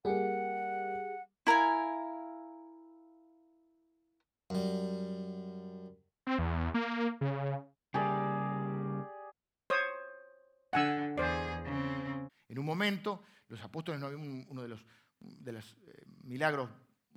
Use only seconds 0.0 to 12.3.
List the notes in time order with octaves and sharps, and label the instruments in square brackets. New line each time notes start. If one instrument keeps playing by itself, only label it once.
[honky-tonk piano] G3 A#3 [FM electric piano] G4 G#4 [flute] F#5
[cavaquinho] E4 A#4 F5 G#5
[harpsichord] F#2 G3
[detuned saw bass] C4
E2
A#3
C#3
[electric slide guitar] C#3 G3 A#3 [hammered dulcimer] G4 G#4 D5
[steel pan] C5 C#5 D#6
[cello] D3 [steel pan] F#5 G#5 E6
[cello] E2 G#4 [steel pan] C5 D5
[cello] C#3 C4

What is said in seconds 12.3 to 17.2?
En un momento los apóstoles no habían uno de los, eh, milagros,